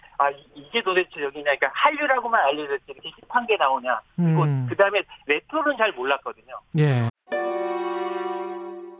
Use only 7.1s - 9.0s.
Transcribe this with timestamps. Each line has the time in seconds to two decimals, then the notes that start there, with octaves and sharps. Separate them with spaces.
7.32 G3 F4 F#4 D5